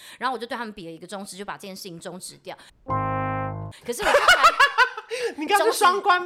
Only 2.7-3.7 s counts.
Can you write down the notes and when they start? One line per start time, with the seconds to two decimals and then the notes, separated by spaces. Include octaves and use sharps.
2.88 G#1 C4 C6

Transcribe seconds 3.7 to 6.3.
可是我。你刚刚是双关吗？